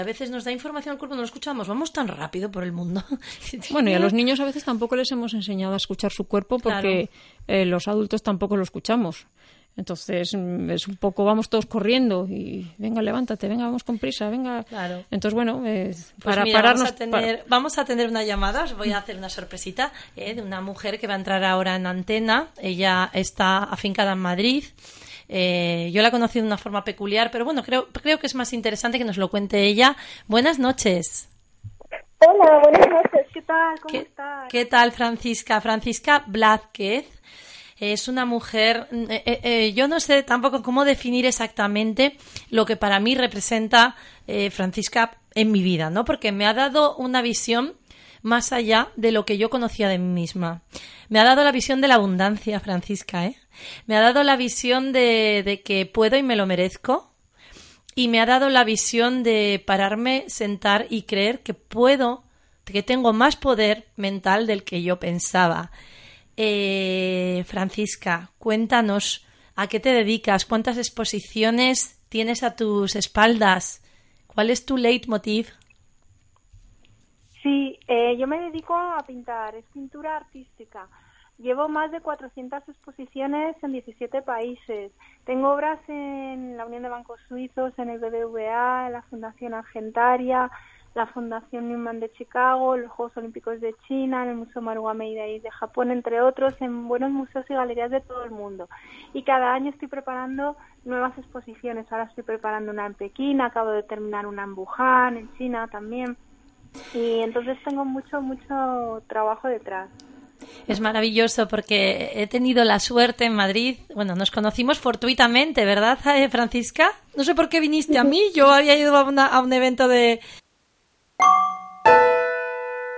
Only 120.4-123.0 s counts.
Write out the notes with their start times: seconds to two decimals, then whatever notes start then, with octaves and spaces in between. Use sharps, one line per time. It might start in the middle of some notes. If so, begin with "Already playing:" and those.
121.20 F#5 C#6 D6
121.86 B4 E5 A5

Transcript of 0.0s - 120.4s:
A veces nos da información al cuerpo, no lo escuchamos, vamos tan rápido por el mundo. Bueno, y a los niños a veces tampoco les hemos enseñado a escuchar su cuerpo porque eh, los adultos tampoco lo escuchamos. Entonces, mm, es un poco, vamos todos corriendo y venga, levántate, venga, vamos con prisa, venga. Claro. Entonces, bueno, eh, Pues para mira, pararnos. vamos a, tener, vamos a tener una llamada, os voy a hacer una sorpresita eh, de una mujer que va a entrar ahora en antena. Ella está afincada en Madrid. Eh, yo la conocí de una forma peculiar, pero bueno, creo, creo que es más interesante que nos lo cuente ella. Buenas noches. Hola, buenas noches. ¿Qué tal? ¿Cómo ¿Qué, estás? qué tal, Francisca? Francisca Blázquez es una mujer. eh, eh, eh, yo no sé tampoco cómo definir exactamente lo que para mí representa eh, Francisca en mi vida, ¿no? Porque me ha dado una visión más allá de lo que yo conocía de mí misma. Me ha dado la visión de la abundancia, Francisca, ¿eh? Me ha dado la visión de que puedo y me lo merezco, y me ha dado la visión de pararme, sentar y creer que puedo, que tengo más poder mental del que yo pensaba. Eh, Francisca, cuéntanos a qué te dedicas, cuántas exposiciones tienes a tus espaldas, cuál es tu leitmotiv. Sí, eh, yo me dedico a pintar, es pintura artística. Llevo más de 400 exposiciones en 17 países. Tengo obras en la Unión de Bancos Suizos, en el BBVA, en la Fundación Argentaria, la Fundación Newman de Chicago, los Juegos Olímpicos de China, el Museo Maruwa Meidai de Japón, entre otros, en buenos museos y galerías de todo el mundo. Y cada año estoy preparando nuevas exposiciones. Ahora estoy preparando una en Pekín, acabo de terminar una en Wuhan, en China también. Y entonces tengo mucho, mucho trabajo detrás. Es maravilloso porque he tenido la suerte en Madrid. Bueno, nos conocimos fortuitamente, ¿verdad, eh, Francisca? No sé por qué viniste a mí. Yo había ido a, una- a un evento de,